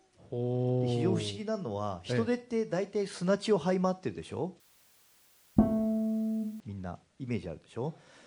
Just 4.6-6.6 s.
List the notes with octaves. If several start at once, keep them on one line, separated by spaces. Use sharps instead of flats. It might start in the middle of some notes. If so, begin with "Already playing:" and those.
A3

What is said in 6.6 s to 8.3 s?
みんなイメージあるでしょ？